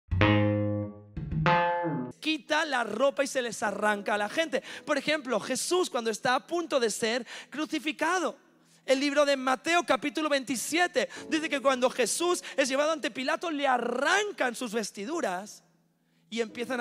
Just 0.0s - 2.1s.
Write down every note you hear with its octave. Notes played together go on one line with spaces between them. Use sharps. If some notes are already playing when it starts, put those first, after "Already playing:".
F#2
G#2
C#3
D#3
F3
B2